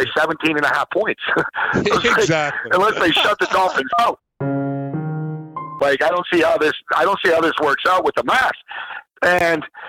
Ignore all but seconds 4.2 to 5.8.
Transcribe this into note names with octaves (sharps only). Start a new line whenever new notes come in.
C#3
D#3
C6